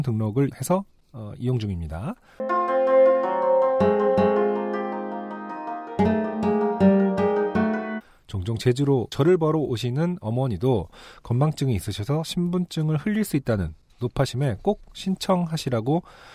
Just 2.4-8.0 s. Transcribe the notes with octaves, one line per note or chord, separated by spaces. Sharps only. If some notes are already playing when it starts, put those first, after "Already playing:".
Already playing: A3 C4
F4
C4
C4
F4
F#3
C4
C4
G#3 A3
C4
G#3 A3
F4
A#3
G4
D#4
A#3
D#4
D#4
A#3
A#4
G#3
A3 D#4
G4
G#3 A#3
A#3
G3 A#4
A#4
G#3 G4
D#4
A3 F#4
B4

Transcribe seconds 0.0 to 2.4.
등록을 해서 어, 이용 중입니다.